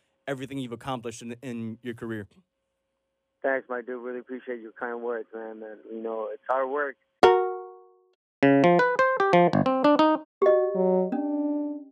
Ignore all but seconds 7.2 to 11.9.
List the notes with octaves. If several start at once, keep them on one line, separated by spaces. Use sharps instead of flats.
F#4 A#4
C#3
F3
B4
C5
G4
F3
G1
C4
D4
D#4
F#4 G4 D#5
F#3
C#4 D4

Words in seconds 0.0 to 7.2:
everything you've accomplished in, in your career. Thanks, my dude. Really appreciate your kind words, man. And you know, it's hard work